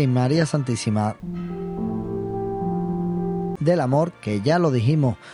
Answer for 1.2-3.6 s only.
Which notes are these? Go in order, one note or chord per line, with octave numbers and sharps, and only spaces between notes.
F3
G4
A2
G4
G4
F3
F3
G4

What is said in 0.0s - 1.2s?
y María Santísima